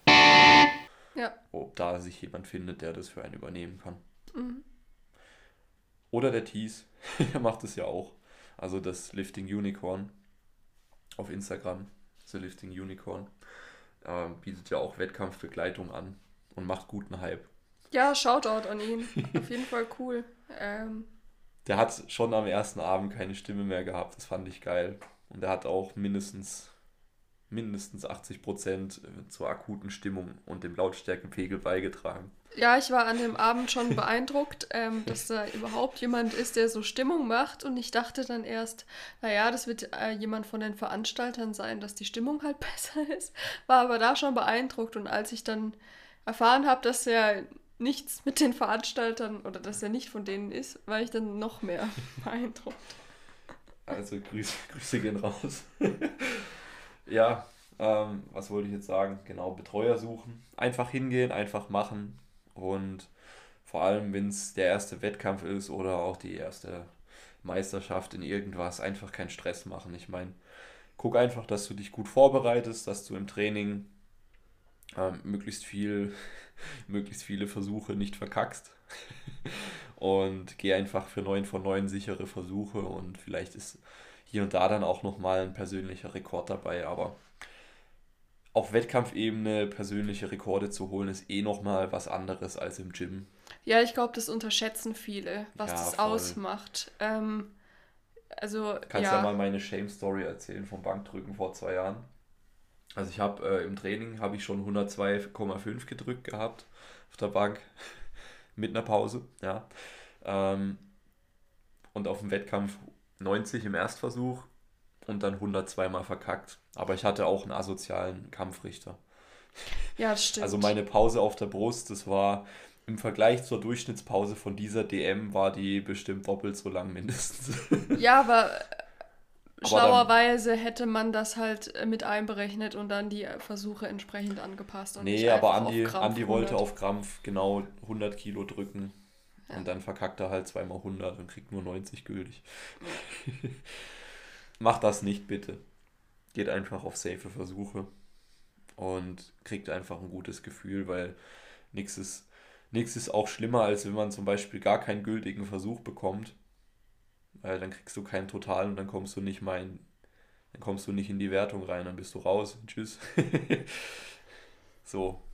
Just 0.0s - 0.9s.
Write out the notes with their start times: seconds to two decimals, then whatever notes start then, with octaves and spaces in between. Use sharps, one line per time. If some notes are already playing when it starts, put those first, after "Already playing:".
0.08 D4 F#4